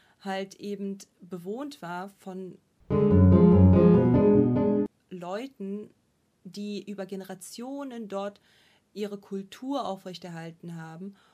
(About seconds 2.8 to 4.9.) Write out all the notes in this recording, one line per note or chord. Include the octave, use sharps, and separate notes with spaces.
D3 G#3
F#2
F3 G#3
F#2
F3 G#3
B2
G#3 D4
B2
G#3 D4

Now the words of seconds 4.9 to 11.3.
Leuten, die über Generationen dort ihre Kultur aufrechterhalten haben